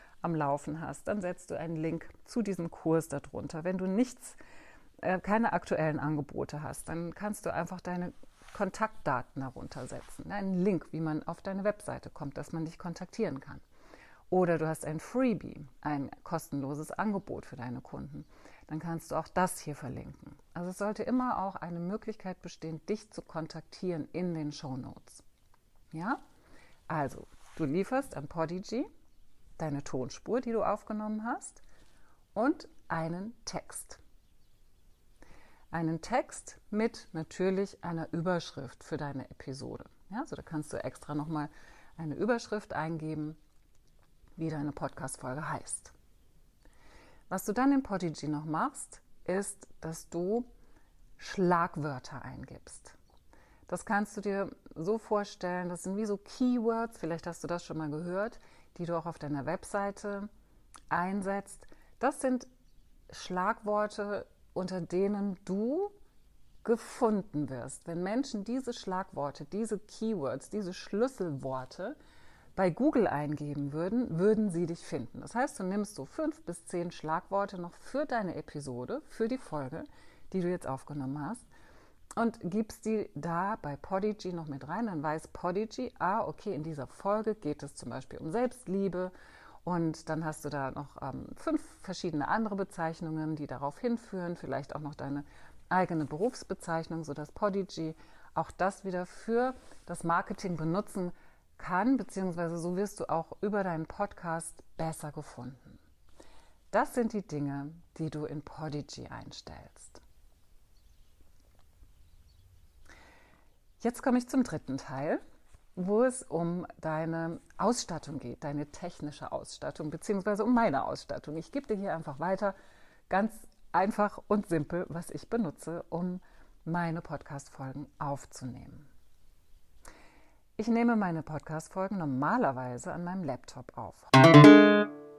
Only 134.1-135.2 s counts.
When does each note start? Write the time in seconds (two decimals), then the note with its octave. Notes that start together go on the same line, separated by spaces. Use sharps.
134.14 C3
134.24 E3
134.34 D3
134.44 G#3